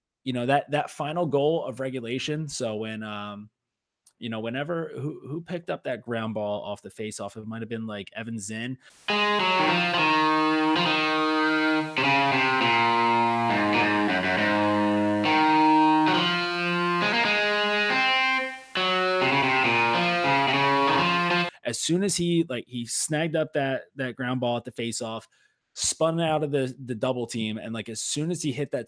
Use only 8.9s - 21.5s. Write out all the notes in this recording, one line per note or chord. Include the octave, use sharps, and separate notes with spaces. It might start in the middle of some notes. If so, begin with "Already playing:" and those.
G#3
F#3
D#3
F3
F3
D#3
F3
D#3
C3
C#3
C3
A#2
G#2
A#2
G#2
F#2
F#2
G#2
D#3
F#3
F3
G#3
A#3
G#3
C4
F#3
C3
C#3
C3
A#2
F3
C#3
C3
C#3
D#3
F3
F3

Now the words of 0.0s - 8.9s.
you know, that that final goal of regulation. So when um you know, whenever who who picked up that ground ball off the face off, it might have been like Evan Zinn.